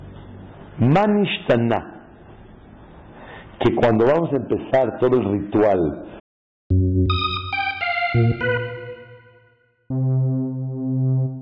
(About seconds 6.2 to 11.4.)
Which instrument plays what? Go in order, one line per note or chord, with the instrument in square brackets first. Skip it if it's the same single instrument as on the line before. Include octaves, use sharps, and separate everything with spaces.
[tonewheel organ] F#2
D#6
G5
F5
A#2
B4
[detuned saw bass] C3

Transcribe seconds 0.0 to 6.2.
Manishtana. Que cuando vamos a empezar todo el ritual